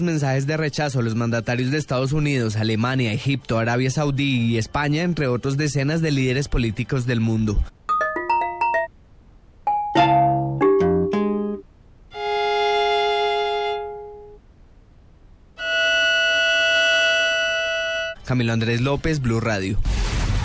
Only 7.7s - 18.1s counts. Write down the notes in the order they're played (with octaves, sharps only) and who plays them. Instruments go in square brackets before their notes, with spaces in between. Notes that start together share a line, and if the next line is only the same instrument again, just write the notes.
[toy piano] D#6
D#5
F4
A#5
F5
A#5
E5
G#5
[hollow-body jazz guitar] C#2 F5 A5 [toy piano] E4
[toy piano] D4 G4
[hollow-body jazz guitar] F2
G#3
[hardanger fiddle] G#4 F5
[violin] E5 F#6